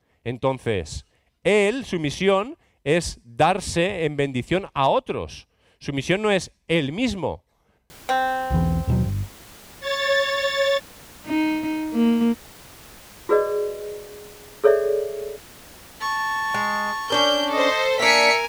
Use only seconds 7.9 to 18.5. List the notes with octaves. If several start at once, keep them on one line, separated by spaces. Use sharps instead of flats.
C4
B1 E2 E3
D#2 B2 F#3
G1
C#5 A6
D#4
A#3
F#4 G#4 B4 D5 D#5
G#4 A4 C#5 D5 E5
A5 C#6
G#3
C#4 D4 A#4 G6
A4 C5 D#5
A#3 D4 A#4 E5 G#5 B6 C#7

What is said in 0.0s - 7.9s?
Entonces, él, su misión es darse en bendición a otros. Su misión no es él mismo,